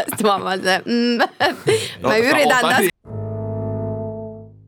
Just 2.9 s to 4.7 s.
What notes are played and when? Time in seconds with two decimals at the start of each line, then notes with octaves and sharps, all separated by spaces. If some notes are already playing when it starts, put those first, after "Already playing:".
3.06 G#1 A3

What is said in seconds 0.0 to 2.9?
Sitten mä oon se, mm, mä yritän tässä niin.